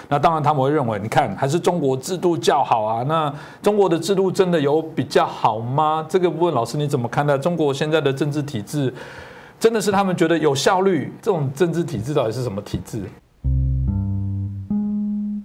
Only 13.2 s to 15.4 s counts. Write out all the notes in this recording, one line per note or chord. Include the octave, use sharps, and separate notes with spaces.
C2
G2
G#3